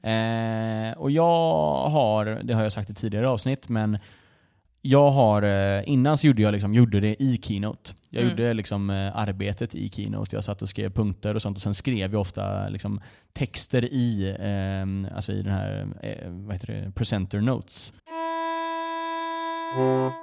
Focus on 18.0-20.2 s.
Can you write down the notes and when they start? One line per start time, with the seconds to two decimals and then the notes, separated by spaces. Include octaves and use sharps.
18.10 E4
19.74 C3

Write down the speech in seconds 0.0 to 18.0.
Eh, och jag har, det har jag sagt i tidigare avsnitt, men jag har, eh, innan så gjorde jag liksom, gjorde det i Keynote. Jag mm. gjorde liksom eh, arbetet i Keynote. Jag satt och skrev punkter och sånt och sen skrev jag ofta liksom texter i, eh, alltså i den här eh, vad heter det, presenter notes.